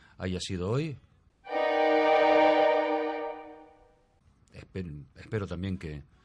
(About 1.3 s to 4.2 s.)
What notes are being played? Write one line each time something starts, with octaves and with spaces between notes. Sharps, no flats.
D#4 A#4 B4 D5 F#5 G5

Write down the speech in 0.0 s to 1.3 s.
haya sido hoy.